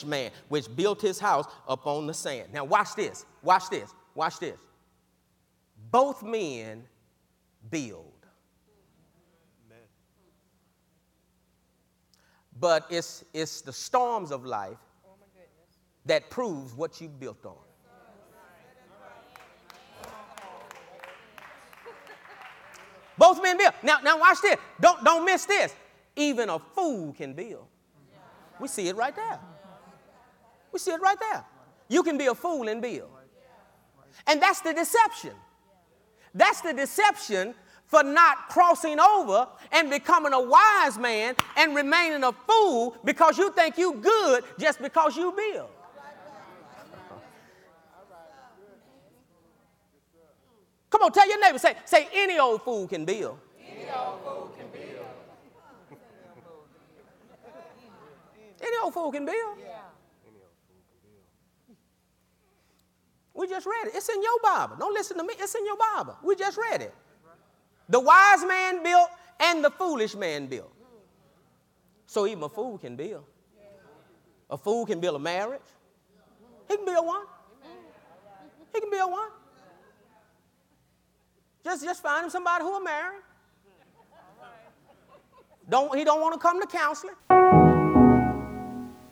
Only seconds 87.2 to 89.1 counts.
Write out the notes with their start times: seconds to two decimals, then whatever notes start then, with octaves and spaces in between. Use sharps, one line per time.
87.30 F#4
87.51 E2 D#3 G#3
87.95 C#2 B2 G#3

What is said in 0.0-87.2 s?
man, which built his house upon the sand. Now, watch this. Watch this. Watch this. Both men build. But it's, it's the storms of life oh that proves what you built on. Both men build. Now, now watch this. Don't, don't miss this. Even a fool can build. We see it right there. We see it right there. You can be a fool and build. And that's the deception. That's the deception for not crossing over and becoming a wise man and remaining a fool because you think you good just because you build. Come on, tell your neighbor, say, say any old fool can build. Any old fool can build. any old fool can build. Yeah. We just read it. It's in your Bible. Don't listen to me. It's in your Bible. We just read it. The wise man built and the foolish man built. So even a fool can build. A fool can build a marriage. He can build one. He can build one. Just, just find him somebody who will marry. Don't, he don't want to come to counseling.